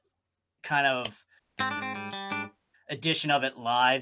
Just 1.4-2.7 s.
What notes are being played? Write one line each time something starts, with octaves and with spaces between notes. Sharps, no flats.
G#2 C4
D4
G#2 C4
G3
G3
G#2 D4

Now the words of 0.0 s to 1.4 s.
kind of